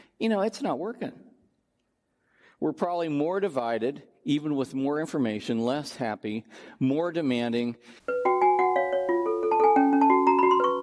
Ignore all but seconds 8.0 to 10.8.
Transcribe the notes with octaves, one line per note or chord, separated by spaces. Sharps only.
B4
F#4 G5
F#4 G#5
F#4 F#5
C#5 F5
C#5
F4
A4
A4
A5
A4 G#5
C#4 G5
C#4
A5
F#4
F#4 A#5
B5
F#4
C6
B4 C#6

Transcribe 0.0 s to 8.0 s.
you know, it's not working. We're probably more divided, even with more information, less happy, more demanding,